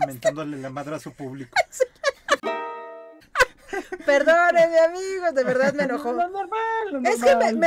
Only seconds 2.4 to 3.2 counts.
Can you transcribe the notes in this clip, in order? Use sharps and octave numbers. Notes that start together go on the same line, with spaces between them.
D#4 G4 A#4 E5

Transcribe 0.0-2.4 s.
mentándole la madre a su público.